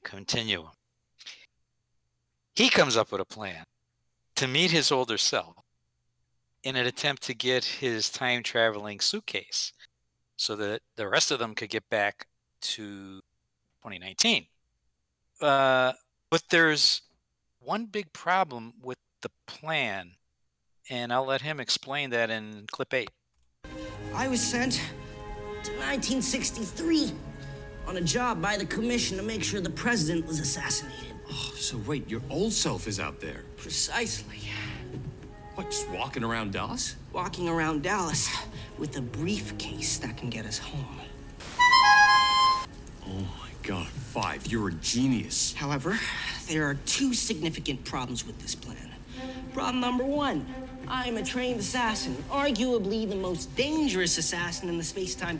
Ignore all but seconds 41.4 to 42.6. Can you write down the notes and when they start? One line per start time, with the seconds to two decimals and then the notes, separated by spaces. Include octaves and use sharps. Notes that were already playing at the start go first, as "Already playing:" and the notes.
41.60 B5
41.71 C6
41.83 G#5
41.95 G#5
42.07 C6